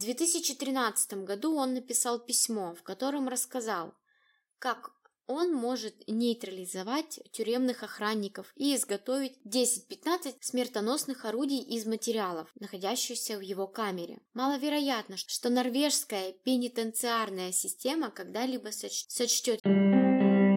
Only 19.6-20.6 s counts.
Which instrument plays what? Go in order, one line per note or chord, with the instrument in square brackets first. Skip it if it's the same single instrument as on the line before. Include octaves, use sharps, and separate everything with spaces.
[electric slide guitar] G3
C4
G3